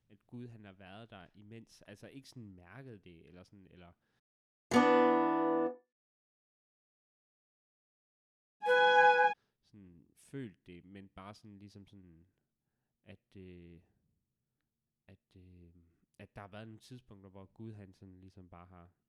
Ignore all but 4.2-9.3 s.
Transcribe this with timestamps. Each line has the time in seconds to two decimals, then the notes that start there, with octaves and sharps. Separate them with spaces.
4.71 E3 B3 D4
8.67 B4 G#5